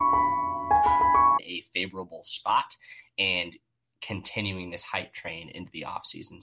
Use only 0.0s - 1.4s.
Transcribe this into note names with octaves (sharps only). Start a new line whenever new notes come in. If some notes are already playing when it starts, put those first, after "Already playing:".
Already playing: B5 C#6
B5
G#5
B5
B5
C#6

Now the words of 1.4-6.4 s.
a favorable spot and continuing this hype train into the offseason.